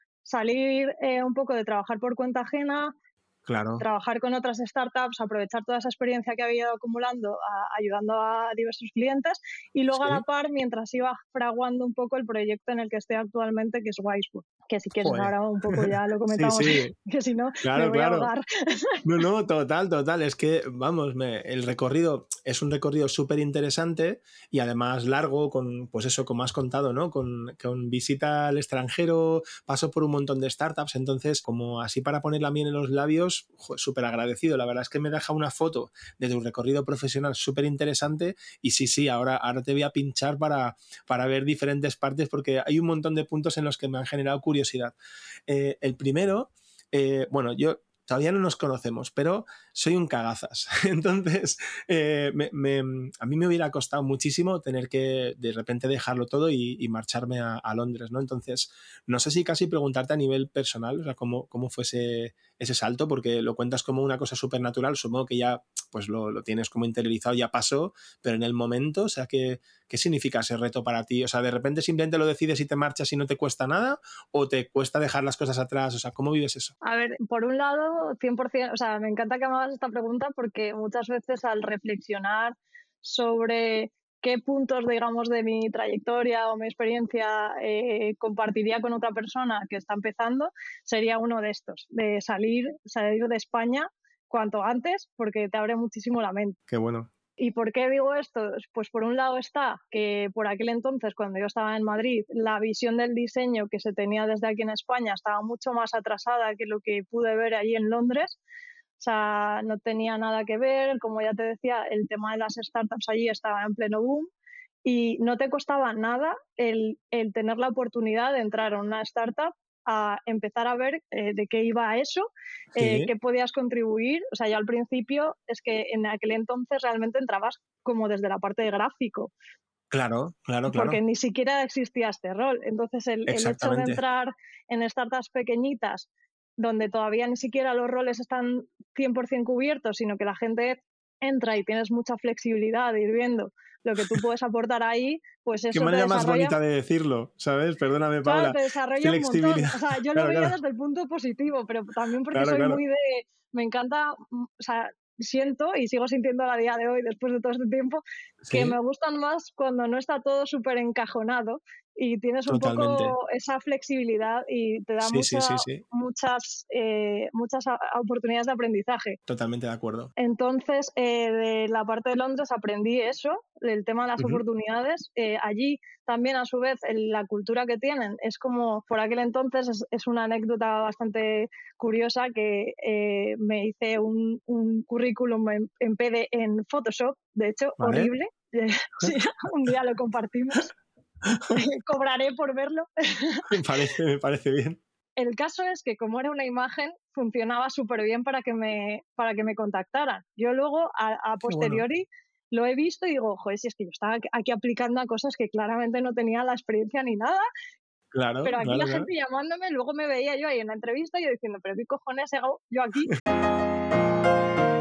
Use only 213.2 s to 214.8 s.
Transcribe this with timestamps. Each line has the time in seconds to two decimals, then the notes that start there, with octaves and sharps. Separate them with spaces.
213.26 F2 F3 G#3 D#5 G#5
213.42 D#5 G#5
213.59 D#5
213.91 A#2 F3 G#3 D#5
214.24 C5 F5
214.57 D#3 A#3 C5 F5